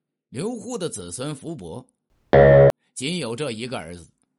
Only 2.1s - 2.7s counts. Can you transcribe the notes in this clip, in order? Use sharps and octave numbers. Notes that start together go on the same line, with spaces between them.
C#2